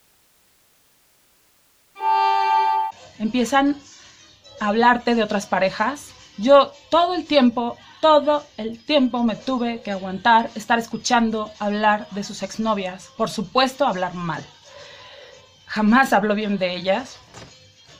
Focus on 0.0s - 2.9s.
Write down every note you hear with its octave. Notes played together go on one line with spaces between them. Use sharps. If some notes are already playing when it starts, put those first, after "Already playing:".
G4 A5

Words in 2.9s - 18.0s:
Empiezan a hablarte de otras parejas. Yo todo el tiempo, todo el tiempo me tuve que aguantar estar escuchando hablar de sus exnovias. Por supuesto, hablar mal. Jamás habló bien de ellas.